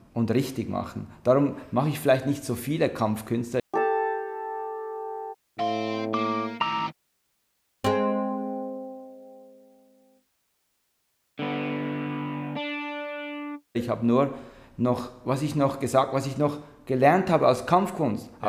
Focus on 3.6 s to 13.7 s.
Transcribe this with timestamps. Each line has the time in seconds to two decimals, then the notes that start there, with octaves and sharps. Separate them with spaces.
3.74 G4 A4 A5
5.59 A2 C4 F5 C6
6.14 A#3 D6
6.61 A2 D#3 A#5 D6 E6
7.84 G#3 C4
11.39 D3 B3
12.56 D4